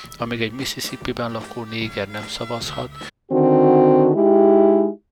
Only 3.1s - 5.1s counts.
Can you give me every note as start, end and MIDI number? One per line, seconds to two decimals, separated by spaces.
3.31 4.11 50
3.31 4.11 51
3.31 4.11 60
3.31 4.11 66
4.15 4.89 56
4.15 4.89 63
4.15 4.89 64
4.15 4.89 67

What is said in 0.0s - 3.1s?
amíg egy Mississippi-ben lakó néger nem szavazhat,